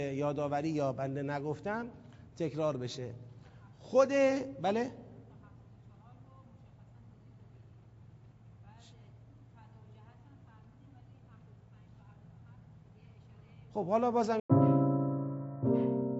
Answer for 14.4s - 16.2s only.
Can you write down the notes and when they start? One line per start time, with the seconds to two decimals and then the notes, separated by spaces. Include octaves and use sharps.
14.49 C#3 G3 C4 E4
15.62 C3 G3 A#3